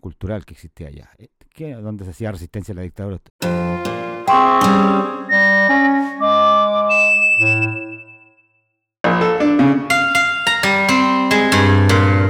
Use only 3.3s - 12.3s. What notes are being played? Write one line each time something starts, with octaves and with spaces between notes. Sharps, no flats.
F2 F4
A#2
C4 G#4 E5 G5 C6 C#6
G3 C#4
G3 A#6
C#4
G#3 D6
E7
A2
A#1
A4
D4
C#3
F5
F5
A#5
G3
C4
G#3
G2
A#2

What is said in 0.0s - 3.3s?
cultural que existía allá, que, donde se hacía resistencia a la dictadura.